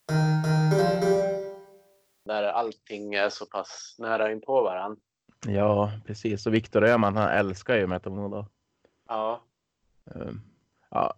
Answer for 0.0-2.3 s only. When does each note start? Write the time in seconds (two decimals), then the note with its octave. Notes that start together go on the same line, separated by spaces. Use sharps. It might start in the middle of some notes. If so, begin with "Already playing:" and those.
0.09 D#3
0.44 D#3
0.71 G3
0.79 F3
1.02 G3